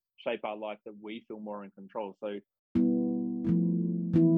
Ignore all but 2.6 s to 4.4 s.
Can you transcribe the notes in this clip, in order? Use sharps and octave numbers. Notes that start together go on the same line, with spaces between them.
G3 B3 E4
F3 A3 E4
E3 B3 E4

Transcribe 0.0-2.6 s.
shape our life that we feel more in control. So